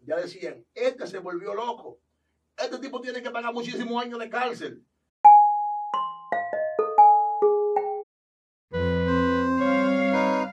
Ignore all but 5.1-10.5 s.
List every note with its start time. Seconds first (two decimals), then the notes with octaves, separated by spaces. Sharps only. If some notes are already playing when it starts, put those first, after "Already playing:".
5.25 G#5
5.94 C6
6.32 F5
6.53 D#5
6.79 A4
6.98 G#5
7.42 G#4
7.76 G5
8.73 F2 B4
9.07 C4 C5
9.61 G3 C#5 F5
10.13 D#4 B4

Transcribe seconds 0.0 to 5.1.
Ya decían, este se volvió loco. Este tipo tiene que pagar muchísimos años de cárcel.